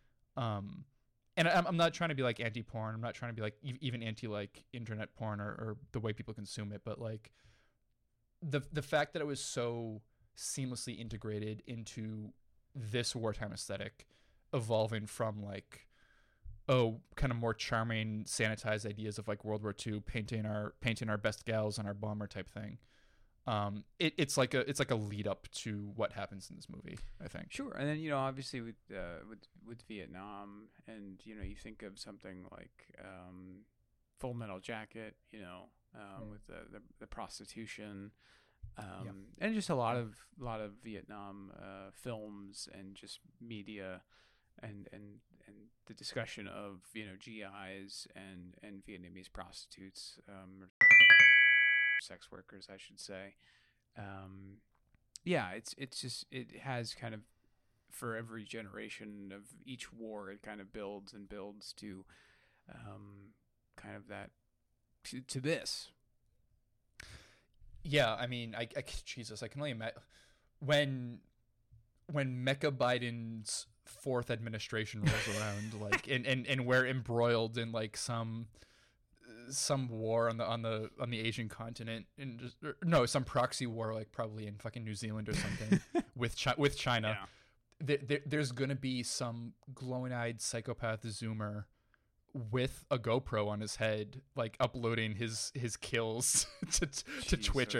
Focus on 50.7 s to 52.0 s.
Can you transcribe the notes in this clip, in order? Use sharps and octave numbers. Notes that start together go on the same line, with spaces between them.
B6
D7
F#7
G#6
C#7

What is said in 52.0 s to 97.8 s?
sex workers, I should say. Um, yeah, it's it's just it has kind of for every generation of each war, it kind of builds and builds to um, kind of that to, to this. Yeah, I mean, I, I Jesus, I can only imagine when when Mecha Biden's fourth administration rolls around, like, and, and and we're embroiled in like some some war on the on the on the Asian continent, and just, no, some proxy war, like probably in fucking New Zealand or something with Chi- with China. Yeah. There, there, there's gonna be some glowing-eyed psychopath Zoomer with a GoPro on his head, like uploading his his kills to to Twitch or